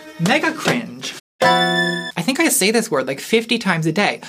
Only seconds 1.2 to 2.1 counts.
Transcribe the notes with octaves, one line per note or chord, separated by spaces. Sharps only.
F3 B3 E4 F#4 C5 E5 B5 A6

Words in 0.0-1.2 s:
Mega cringe.